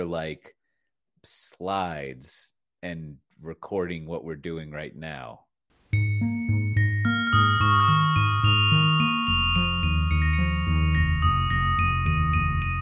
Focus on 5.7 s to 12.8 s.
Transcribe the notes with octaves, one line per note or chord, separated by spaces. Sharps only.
G#2 C#7
A#3
G#2
G#2 A#6
A#3 F6
F6
G#2 D#6
G#2 C#6
F6
D#3 D#6
G#2 D#7
G#2 F7
D#3
A#3 D#7
F1 F7
F3 D#7
D#2 D#7
D#2 C#7
A#6
C#7
F3
D#2
F1 A#6
F1 D#6
F1 A#6
F1 D#7
D#2 D#7
F1 D#7
D#7